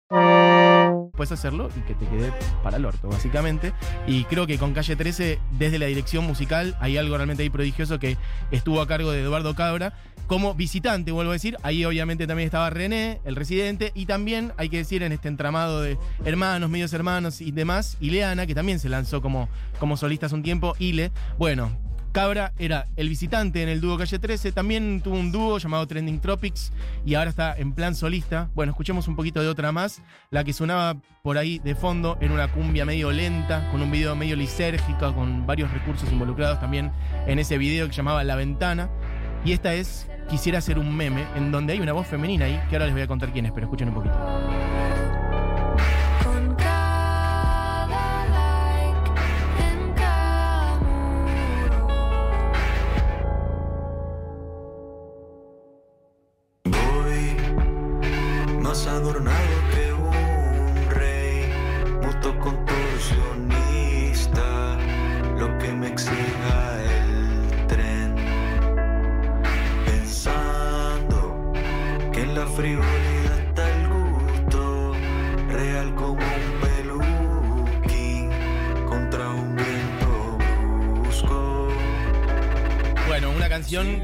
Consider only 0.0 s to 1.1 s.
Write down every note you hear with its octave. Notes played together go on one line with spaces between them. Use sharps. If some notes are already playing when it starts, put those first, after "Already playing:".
F3 G3 D5 A#5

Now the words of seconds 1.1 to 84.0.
puedes hacerlo y que te quede para el orto, básicamente. Y creo que con Calle 13, desde la dirección musical, hay algo realmente ahí prodigioso que estuvo a cargo de Eduardo Cabra. Como visitante, vuelvo a decir, ahí obviamente también estaba René, el residente, y también hay que decir en este entramado de hermanos, medios hermanos y demás, Ileana, que también se lanzó como, como solista hace un tiempo, Ile. Bueno, Cabra era el visitante en el dúo Calle 13, también tuvo un dúo llamado Trending Tropics y ahora está en plan solista. Bueno, escuchemos un poquito de otra más, la que sonaba por ahí de fondo en una cumbia medio lenta, con un video medio lisérgico, con varios recursos involucrados también en ese video que llamaba La Ventana. Y esta es Quisiera hacer un meme, en donde hay una voz femenina ahí, que ahora les voy a contar quién es, pero escuchen un poquito. Adornado que un rey, muto contorsionista, lo que me frivolidad está el gusto, real como un peluquín, contra un viento brusco. Bueno, una canción